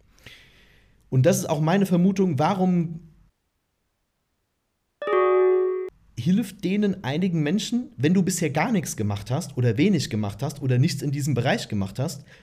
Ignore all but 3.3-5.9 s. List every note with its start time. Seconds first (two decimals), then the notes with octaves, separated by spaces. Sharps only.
5.02 D5
5.07 G#4
5.13 F#4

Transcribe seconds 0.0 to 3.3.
Und das ist auch meine Vermutung, warum